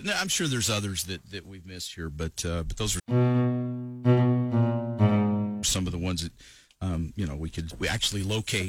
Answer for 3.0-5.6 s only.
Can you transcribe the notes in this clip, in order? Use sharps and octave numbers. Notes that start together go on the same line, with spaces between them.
B2
B2
A#2
G#2